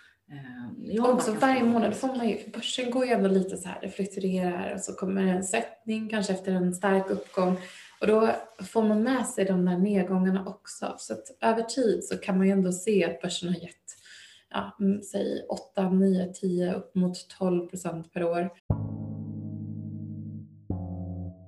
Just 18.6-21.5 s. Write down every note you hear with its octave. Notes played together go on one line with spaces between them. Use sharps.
G#2 D#3 A3 C#4
F#2 F3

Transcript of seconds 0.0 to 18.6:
Eh, och också varje månad får man ju, börsen går ju ändå lite så här, det fluktuerar och så kommer en sättning kanske efter en stark uppgång och då får man med sig de där nedgångarna också. Så att över tid så kan man ju ändå se att börsen har gett ja, mm, säg 8, 9, 10 upp mot 12 procent per år.